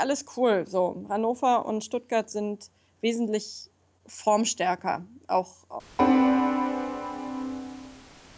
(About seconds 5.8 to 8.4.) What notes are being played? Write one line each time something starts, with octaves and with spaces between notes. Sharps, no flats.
C4 D4 G#4 B4 F#5 B5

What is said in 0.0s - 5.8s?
alles cool. So, Hannover und Stuttgart sind wesentlich formstärker, auch